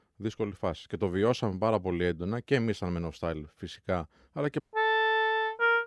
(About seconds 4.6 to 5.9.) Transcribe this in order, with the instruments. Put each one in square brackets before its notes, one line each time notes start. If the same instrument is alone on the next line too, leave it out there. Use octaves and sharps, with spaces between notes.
[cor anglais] A4
A#4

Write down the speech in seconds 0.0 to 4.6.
δύσκολη φάση. Και το βιώσαμε πάρα πολύ έντονα και εμείς, σαν Men of Style φυσικά, αλλά και